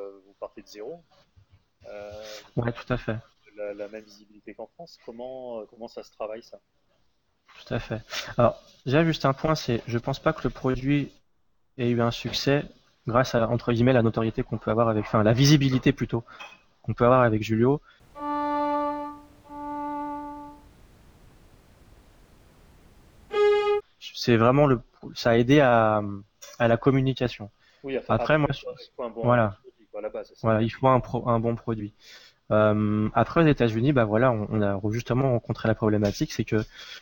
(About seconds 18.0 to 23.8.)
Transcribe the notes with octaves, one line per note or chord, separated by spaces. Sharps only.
D4 D5
D4
G#4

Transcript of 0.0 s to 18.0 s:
vous partez de zéro. Ouais, tout à fait. la, la même visibilité qu'en France. Comment, comment ça se travaille ça? Tout à fait. Alors, déjà, juste un point, c'est, je pense pas que le produit ait eu un succès grâce à, entre guillemets, la notoriété qu'on peut avoir avec, enfin, la visibilité plutôt, qu'on peut avoir avec Julio.